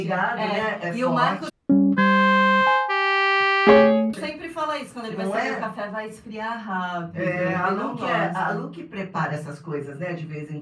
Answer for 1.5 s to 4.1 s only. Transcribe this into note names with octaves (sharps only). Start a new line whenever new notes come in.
G3 C#4
G3 C5 G#6
G#5
G4
A3 G#4 C#5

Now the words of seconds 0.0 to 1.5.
ligado, é. né? É e o Marcos